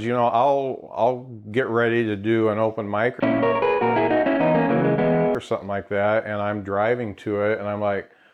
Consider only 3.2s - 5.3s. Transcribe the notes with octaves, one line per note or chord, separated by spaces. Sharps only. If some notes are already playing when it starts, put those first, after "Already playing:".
A#2 C#4 E4
A#4 C#5
A#4
G#4 B4
A#2 F#4 A#4
E4 G#4
D#4 F#4
C#4 E4
E2 B3 D#4
A#3 C#4
C#3 E3 F#3 A#3
G#3
E2 G#3 B3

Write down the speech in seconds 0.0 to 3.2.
you know I'll I'll get ready to do an open mic